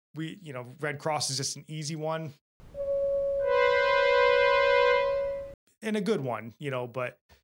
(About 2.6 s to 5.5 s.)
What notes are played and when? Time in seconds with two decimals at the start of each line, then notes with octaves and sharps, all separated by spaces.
2.76 C#5
3.41 B4 C5